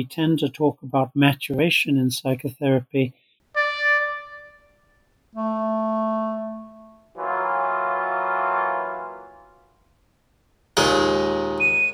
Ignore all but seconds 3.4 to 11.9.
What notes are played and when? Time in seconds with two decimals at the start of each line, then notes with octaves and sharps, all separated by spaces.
3.56 D5
5.35 A3
7.18 E3 F#3 A#3 F4
10.77 D#2 A#2 G#3
11.60 D#7